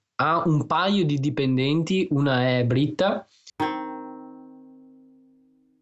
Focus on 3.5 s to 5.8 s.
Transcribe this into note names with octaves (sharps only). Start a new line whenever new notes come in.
D#3 C4